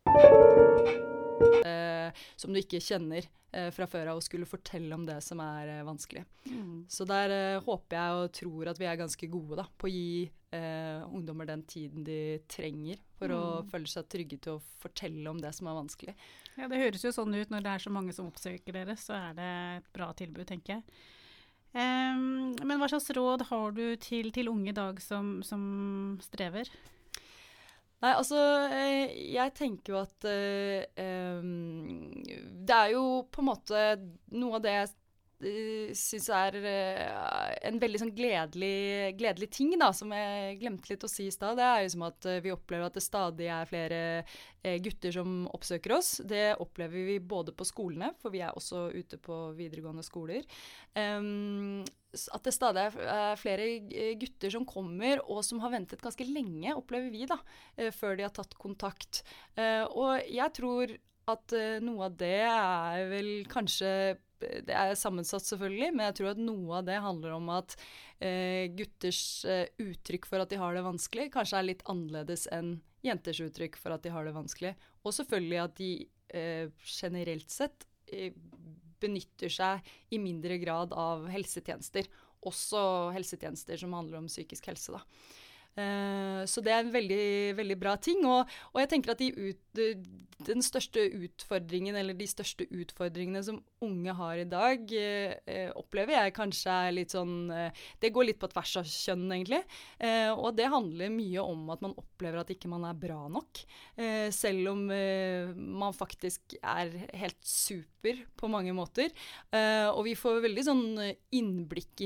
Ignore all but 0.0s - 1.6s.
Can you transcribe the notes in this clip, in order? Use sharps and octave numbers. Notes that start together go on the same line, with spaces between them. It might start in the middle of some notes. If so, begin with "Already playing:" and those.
A5
D5
C#5
A4
A#4
A#4
A#4